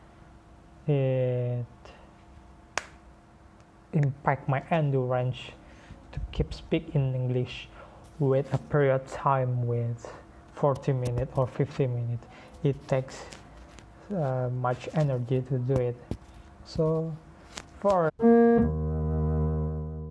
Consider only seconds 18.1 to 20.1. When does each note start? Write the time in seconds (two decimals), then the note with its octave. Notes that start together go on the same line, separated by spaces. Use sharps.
18.21 A#3
18.66 D#2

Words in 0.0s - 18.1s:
it impact my endurance to keep speaking in English with a period time with 40 minutes or 50 minutes. It takes uh, much energy to do it. So for